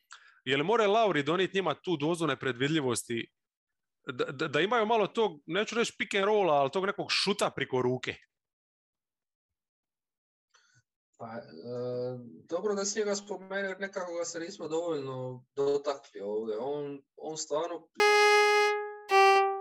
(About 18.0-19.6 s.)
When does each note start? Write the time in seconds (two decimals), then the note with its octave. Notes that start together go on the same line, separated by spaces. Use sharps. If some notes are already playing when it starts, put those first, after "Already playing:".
Already playing: G#4
19.10 G4